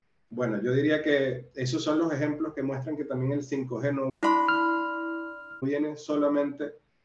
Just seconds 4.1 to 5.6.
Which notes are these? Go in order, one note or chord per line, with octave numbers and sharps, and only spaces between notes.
D4 E4 B5 C6
F6